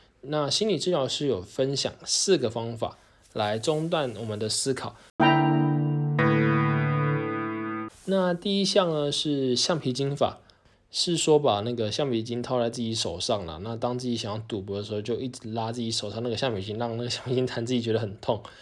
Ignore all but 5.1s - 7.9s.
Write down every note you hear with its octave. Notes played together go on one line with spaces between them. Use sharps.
D3 A#3 D4 E4 G5 A#5
A2 B4 A#6